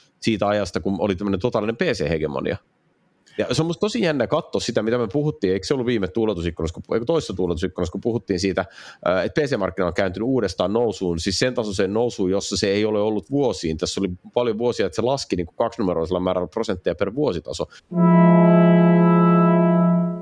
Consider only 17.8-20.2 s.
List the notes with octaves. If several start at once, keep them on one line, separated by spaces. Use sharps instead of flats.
F3 G#3 E4